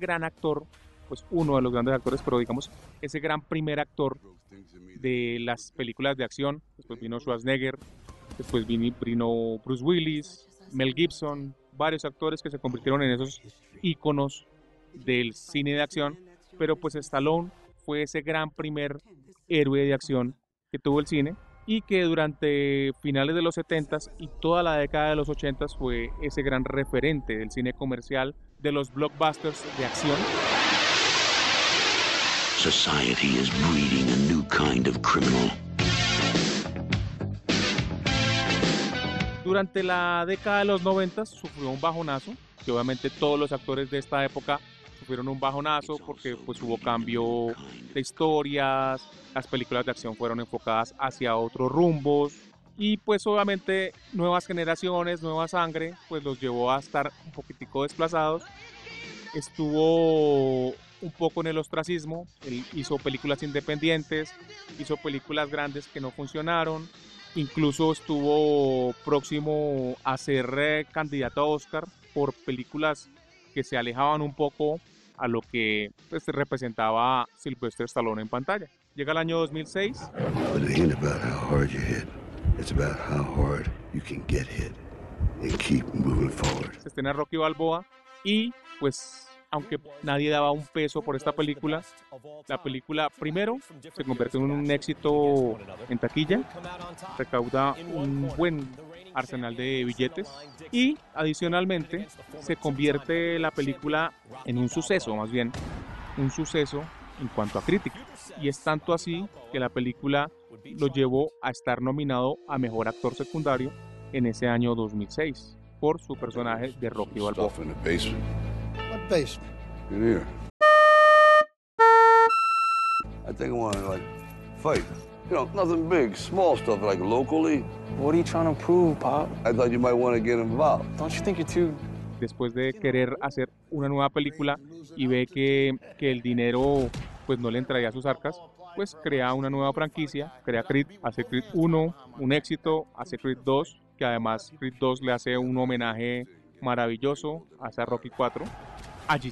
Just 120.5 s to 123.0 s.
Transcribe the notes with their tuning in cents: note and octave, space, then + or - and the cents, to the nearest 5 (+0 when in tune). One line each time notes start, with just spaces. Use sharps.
D#5 -35
A#4 -45
E6 +30